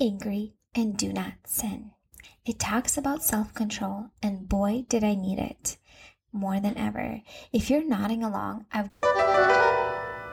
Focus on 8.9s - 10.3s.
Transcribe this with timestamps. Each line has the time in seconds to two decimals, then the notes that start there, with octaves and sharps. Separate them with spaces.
9.02 B4 D5
9.14 G4
9.19 E5
9.26 G4
9.34 F#4 D5
9.49 G4 B4
9.60 A#4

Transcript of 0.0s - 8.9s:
angry and do not sin. It talks about self control, and boy, did I need it more than ever. If you're nodding along, I've